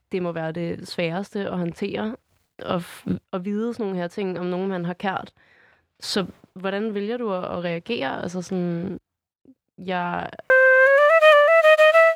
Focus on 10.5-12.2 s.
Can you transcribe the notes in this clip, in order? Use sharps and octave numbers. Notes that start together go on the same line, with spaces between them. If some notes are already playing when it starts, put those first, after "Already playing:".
Already playing: C5
C#5
D5
E5
D#5
D5
E5
D#5
D#5
E5